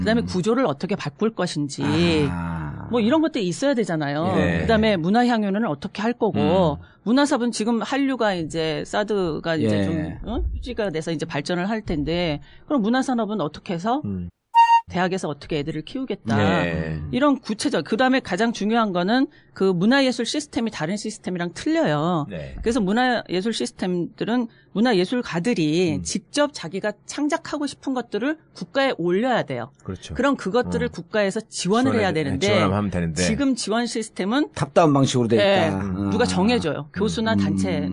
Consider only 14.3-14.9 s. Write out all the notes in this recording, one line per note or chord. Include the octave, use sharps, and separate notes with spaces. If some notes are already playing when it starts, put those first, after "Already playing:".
A#5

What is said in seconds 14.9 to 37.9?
대학에서 어떻게 애들을 키우겠다. 예. 이런 구체적. 그 다음에 가장 중요한 거는 그 문화예술 시스템이 다른 시스템이랑 틀려요. 네. 그래서 문화예술 시스템들은 문화예술가들이 음. 직접 자기가 창작하고 싶은 것들을 국가에 올려야 돼요. 그렇죠. 그럼 그것들을 어. 국가에서 지원을 해야 지원해- 되는데 지원하면 하면 되는데. 지금 지원 시스템은 탑다운 방식으로 돼 예, 있다. 아. 누가 정해줘요. 교수나 단체 음.